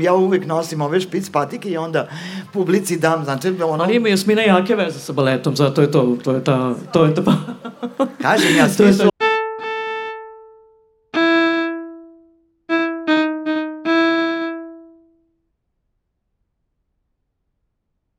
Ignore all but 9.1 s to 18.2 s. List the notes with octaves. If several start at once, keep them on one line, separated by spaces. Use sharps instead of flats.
A4
A4
E4
E4
D#4
D#4
E4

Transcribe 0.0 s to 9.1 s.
ja uvek nosim ove špic patike i onda publici dam, znači, ono... Ali ima Jasmina jake veze sa baletom, zato je to, to je ta, to je ta... Kažem, ja svi su